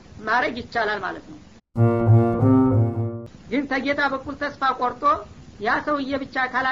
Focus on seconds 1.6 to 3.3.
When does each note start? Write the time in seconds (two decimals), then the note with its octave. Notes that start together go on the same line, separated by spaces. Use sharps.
1.77 A#2
2.10 A#2
2.43 C3
2.75 A#2